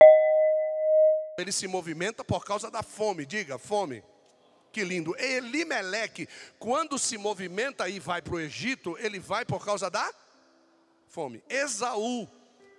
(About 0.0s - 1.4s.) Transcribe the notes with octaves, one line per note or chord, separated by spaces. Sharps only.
D#5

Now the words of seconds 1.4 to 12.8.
ele se movimenta por causa da fome. Diga, fome. Que lindo. Elimeleque, quando se movimenta e vai para o Egito, ele vai por causa da fome. Esaú